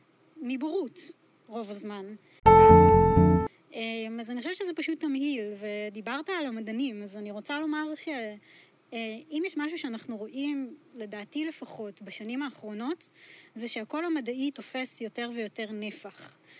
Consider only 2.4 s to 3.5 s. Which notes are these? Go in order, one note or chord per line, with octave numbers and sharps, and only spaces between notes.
F1 A4
F2 D3 A3
F1
F2 D3 A3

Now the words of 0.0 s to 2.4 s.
מבורות, רוב הזמן.